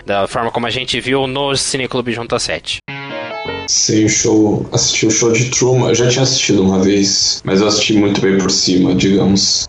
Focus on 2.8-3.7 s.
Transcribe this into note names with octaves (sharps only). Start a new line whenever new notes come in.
C#3
A#3 D#4 F4 C#5
A4 E5 G#5
F#1 A#4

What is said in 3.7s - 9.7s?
Sim, show. Assisti o show de Truman. Eu já tinha assistido uma vez, mas eu assisti muito bem por cima, digamos.